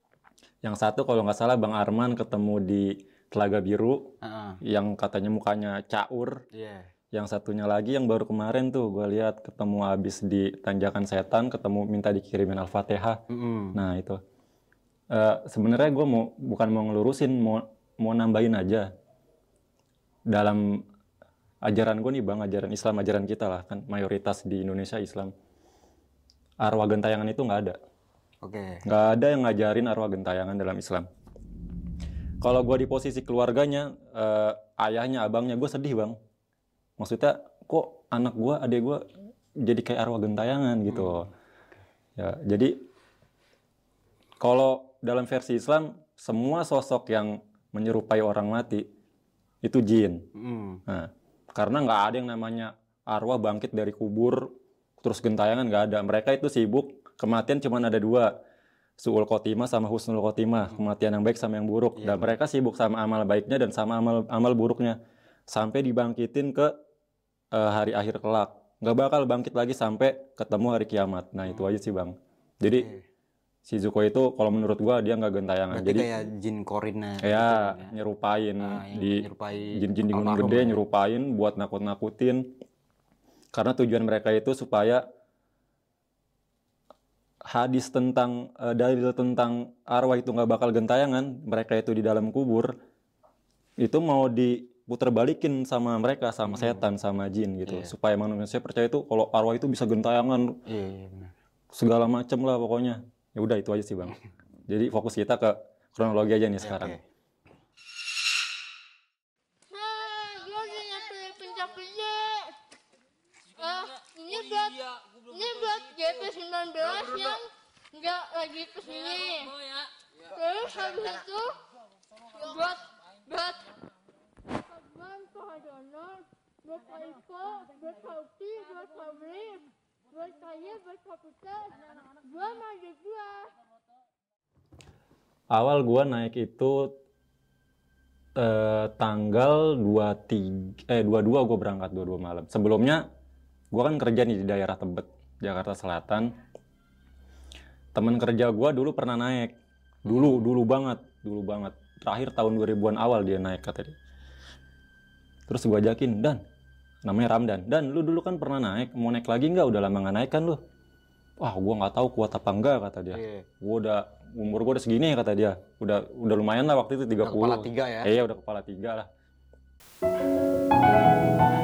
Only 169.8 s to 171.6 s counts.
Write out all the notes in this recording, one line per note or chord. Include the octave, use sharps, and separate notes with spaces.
F#3 E5
C#4
C#4
C#4
B1 G#5
F#5
G#3
E5
E3 F#5
B1
E3 F#5 A5